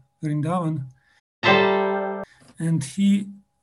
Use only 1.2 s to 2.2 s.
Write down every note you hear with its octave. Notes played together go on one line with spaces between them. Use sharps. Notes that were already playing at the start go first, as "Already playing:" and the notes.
G3 A4 C5 E5 A5 A#5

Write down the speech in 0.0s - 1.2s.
Vrindavan,